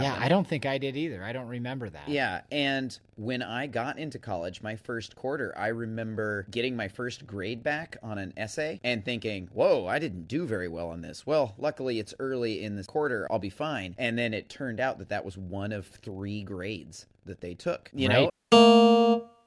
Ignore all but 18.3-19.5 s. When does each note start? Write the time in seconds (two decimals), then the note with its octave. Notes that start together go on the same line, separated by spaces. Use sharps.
18.52 A3 A#3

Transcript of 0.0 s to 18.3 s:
Yeah, them. I don't think I did either. I don't remember that. Yeah, and when I got into college, my first quarter, I remember getting my first grade back on an essay and thinking, "Whoa, I didn't do very well on this." Well, luckily it's early in this quarter, I'll be fine. And then it turned out that that was one of three grades that they took, you know?